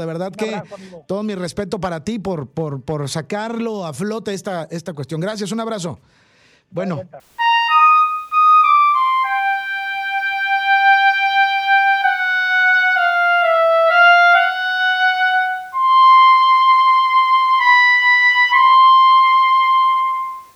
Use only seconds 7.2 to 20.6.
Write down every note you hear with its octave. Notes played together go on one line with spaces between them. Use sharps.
A#5
D#6
D#6
D6
C6
G5
F#5
F5
E5
F5
F#5
C6
B5
C6